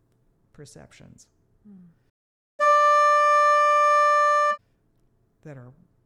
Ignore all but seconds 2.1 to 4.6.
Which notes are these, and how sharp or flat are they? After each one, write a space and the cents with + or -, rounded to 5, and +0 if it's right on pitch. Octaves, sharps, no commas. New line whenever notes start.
D5 +10